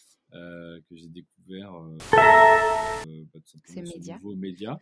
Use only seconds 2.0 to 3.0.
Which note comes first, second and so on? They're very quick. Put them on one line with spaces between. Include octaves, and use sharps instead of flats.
A4 E5 A#5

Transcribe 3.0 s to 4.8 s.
bah, tout simplement ce nouveau média.